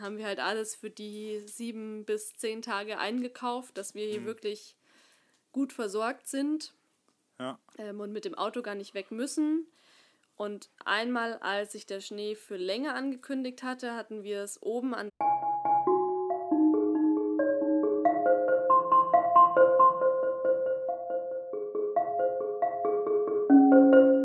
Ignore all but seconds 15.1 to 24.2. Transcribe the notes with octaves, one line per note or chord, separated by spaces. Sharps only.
G#5
G#5
G#5
F#4
G#5
F5
D#4
G#4
D#4
G#4
C#5
D#4
G#4
F5
C5
C5
C6
C6
F5
C6
C5
C6
C5
C5
C5
C5
F5
C5
C5
G#4
G#4
F5
C5
G#4
F5
G#4
G#4
G#4
C#4
C5
C5